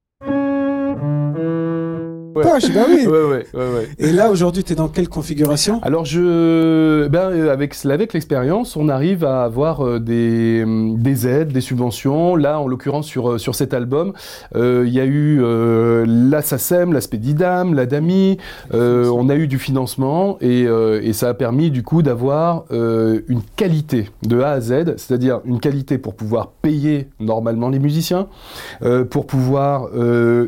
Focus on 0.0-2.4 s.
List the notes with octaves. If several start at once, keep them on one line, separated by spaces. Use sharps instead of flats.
C#4
D3
E3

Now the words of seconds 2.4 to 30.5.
poche, bah oui. Ouais, ouais, ouais, Et là, aujourd'hui, tu es dans quelle configuration? Alors, je, ben, euh, avec, avec l'expérience, on arrive à avoir euh, des, des aides, des subventions. Là, en l'occurrence, sur, euh, sur cet album, il y a eu euh, la SACEM, la Spedidam, la DAMI, on a eu du financement et, et ça a permis du coup d'avoir euh, une qualité de A à Z, c'est-à-dire une qualité pour pouvoir payer normalement les musiciens, euh, pour pouvoir euh,